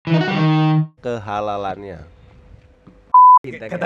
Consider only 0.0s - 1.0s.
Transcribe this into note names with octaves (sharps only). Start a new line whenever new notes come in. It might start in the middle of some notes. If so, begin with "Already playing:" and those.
E3
D#4
F#4
G3
D#3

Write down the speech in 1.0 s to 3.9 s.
kehalalannya. Kata